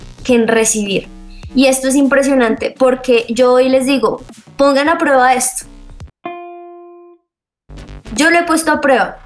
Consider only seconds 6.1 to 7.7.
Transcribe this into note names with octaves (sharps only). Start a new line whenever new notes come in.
F4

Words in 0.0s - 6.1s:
que en recibir. Y esto es impresionante porque yo hoy les digo, pongan a prueba esto.